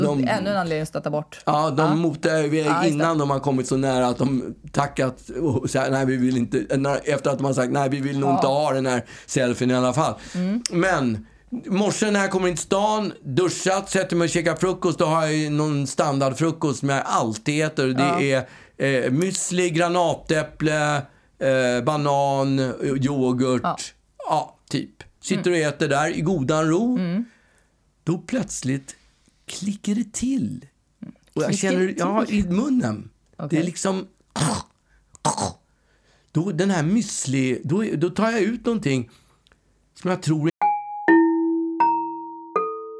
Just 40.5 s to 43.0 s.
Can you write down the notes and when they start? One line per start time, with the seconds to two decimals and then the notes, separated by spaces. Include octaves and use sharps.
40.62 G#5
41.08 E4
41.80 A#5
42.56 A4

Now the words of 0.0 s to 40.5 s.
de, ännu en anledning att stötta bort. Ja, de motar iväg Ja, innan de har kommit så nära att de tackat och sagt nej vi vill inte, efter att de har sagt nej vi vill nog inte ha den här selfien i alla fall. Mm. Men morse när jag kommer in till stan, duschat, sätter mig och käkar frukost, då har jag ju någon standardfrukost som jag alltid äter. Det är eh, müsli, granatäpple, eh, banan, yoghurt. Ja. Ja. typ. Sitter och äter där i godan ro. Mm. Då plötsligt klickar det till. Och jag känner, det ja, i munnen. Det Okej. är liksom... Då, den här müsli, då, då tar jag ut någonting som jag tror